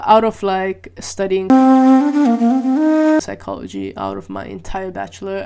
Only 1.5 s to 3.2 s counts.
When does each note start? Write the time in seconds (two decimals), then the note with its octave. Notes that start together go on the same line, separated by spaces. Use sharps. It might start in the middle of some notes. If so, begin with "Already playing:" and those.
Already playing: C4
2.01 D4
2.13 D4
2.26 A#3
2.39 A#3
2.51 C4
2.63 C4
2.76 D#4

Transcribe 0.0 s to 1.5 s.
out of like studying